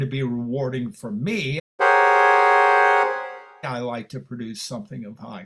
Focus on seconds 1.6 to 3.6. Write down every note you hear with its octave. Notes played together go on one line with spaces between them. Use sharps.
G4 G#4 A#4 C5 C#5 F#5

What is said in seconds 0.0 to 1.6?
to be rewarding for me,